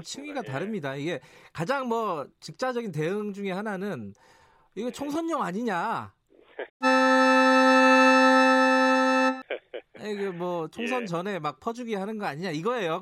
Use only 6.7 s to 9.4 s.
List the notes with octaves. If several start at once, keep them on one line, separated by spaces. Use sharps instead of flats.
C4 A5 E6